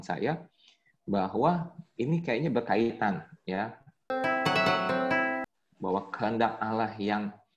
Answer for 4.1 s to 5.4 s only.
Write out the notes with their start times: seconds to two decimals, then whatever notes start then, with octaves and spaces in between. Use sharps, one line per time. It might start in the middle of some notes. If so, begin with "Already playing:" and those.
Already playing: C4
4.24 E4
4.45 F#3 F#5
4.56 E5
4.66 F#3 F#5
4.89 C4
5.11 E4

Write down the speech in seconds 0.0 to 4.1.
saya, bahwa ini kayaknya berkaitan ya,